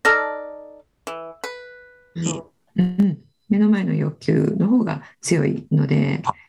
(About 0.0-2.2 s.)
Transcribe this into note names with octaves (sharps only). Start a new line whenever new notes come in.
D#4 A4 D5 F6 A#6
E3
B4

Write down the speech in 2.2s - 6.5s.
そう。そううん。うん、目の前の欲求の方が強いので、